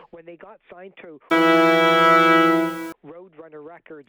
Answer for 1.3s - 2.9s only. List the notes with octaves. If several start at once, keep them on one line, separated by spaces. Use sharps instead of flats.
E3 F3 E4